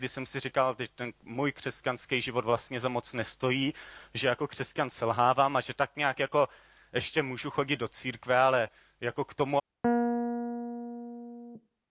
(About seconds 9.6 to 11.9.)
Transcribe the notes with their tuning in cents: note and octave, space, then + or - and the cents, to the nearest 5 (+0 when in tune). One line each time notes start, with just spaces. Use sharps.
A#3 +35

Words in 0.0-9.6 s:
kdy jsem si říkal, že ten můj křesťanský život vlastně za moc nestojí, že jako křesťan selhávám a že tak nějak jako ještě můžu chodit do církve, ale jako k tomu,